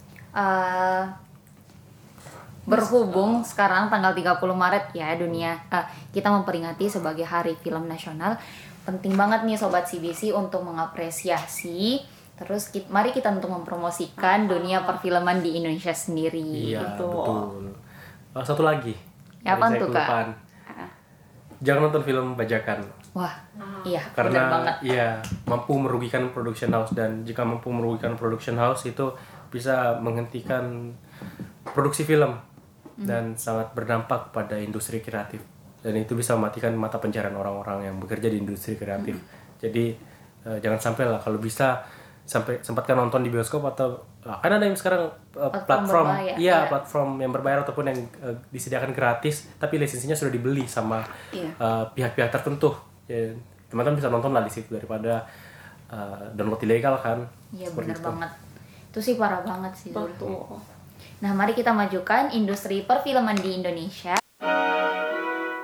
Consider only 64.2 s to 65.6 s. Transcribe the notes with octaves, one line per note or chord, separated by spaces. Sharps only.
F#3 C#4 D#4 A#4 D#5 F#5
E4 F#4 B4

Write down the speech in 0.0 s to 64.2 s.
eh, berhubung sekarang tanggal 30 Maret ya dunia eh, kita memperingati sebagai Hari Film Nasional. Penting banget nih sobat CBC untuk mengapresiasi terus ki- mari kita untuk mempromosikan dunia perfilman di Indonesia sendiri. Iya, Betul. betul. Oh, satu lagi. Ya, saya tuh, Kak? kelupaan. Jangan nonton film bajakan Wah, iya karena banget. iya mampu merugikan production house dan jika mampu merugikan production house itu bisa menghentikan produksi film Hmm. dan sangat berdampak pada industri kreatif dan itu bisa mematikan mata pencarian orang-orang yang bekerja di industri kreatif. Hmm. Jadi eh, jangan sampai lah kalau bisa sampai sempatkan nonton di bioskop atau ah, kan ada yang sekarang eh, Platform iya iya. platform yang berbayar ataupun yang eh, disediakan gratis tapi lisensinya sudah dibeli sama Iya. eh, pihak-pihak tertentu ya, teman-teman bisa nonton lah di situ daripada eh, download ilegal kan Iya benar banget. Itu sih parah banget sih. Betul. Nah, mari kita majukan industri perfilman di Indonesia.